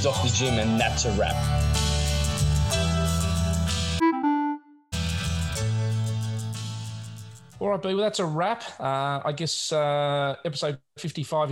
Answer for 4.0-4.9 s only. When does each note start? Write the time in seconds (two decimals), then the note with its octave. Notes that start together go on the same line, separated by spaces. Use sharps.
4.01 E4
4.12 C4
4.23 D4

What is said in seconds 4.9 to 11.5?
All right, B. Well, that's a wrap. Uh, I guess uh, episode 55